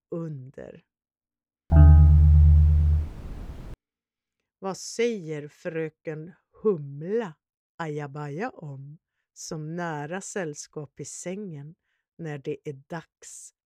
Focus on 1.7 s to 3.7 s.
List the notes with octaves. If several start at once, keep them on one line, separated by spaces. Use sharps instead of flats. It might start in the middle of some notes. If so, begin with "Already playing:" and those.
D#2 D3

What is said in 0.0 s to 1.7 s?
under.